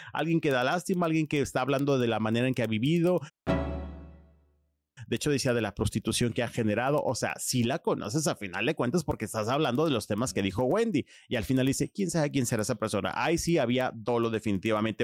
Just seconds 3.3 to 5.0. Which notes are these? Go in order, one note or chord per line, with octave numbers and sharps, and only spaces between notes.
D2 C3 E3 F#3 C#4 E5